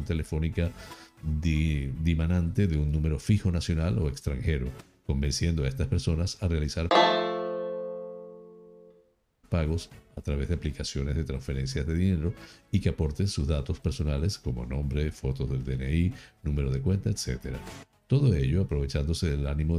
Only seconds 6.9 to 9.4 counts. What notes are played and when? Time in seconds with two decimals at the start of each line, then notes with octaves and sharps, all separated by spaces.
6.91 F3 A3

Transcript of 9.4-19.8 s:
pagos a través de aplicaciones de transferencias de dinero y que aporten sus datos personales como nombre, fotos del DNI, número de cuenta, etc. Todo ello aprovechándose del ánimo